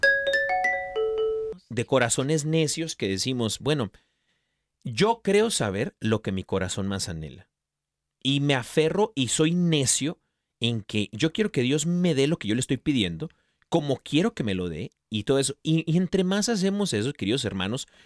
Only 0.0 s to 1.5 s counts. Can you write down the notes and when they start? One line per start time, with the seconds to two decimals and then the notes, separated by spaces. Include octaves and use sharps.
0.03 C#5 G#6
0.27 C#5
0.33 A6
0.49 F#5
0.64 B6
0.73 C#5
0.96 A4
1.18 A4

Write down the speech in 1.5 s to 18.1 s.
de corazones necios que decimos, bueno, yo creo saber lo que mi corazón más anhela. Y me aferro y soy necio en que yo quiero que Dios me dé lo que yo le estoy pidiendo, como quiero que me lo dé y todo eso. Y, y entre más hacemos eso, queridos hermanos,